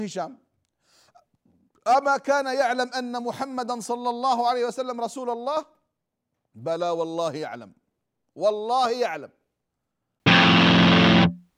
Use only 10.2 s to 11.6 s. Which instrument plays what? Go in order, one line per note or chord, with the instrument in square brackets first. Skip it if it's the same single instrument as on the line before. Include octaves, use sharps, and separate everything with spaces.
[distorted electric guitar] F2 A2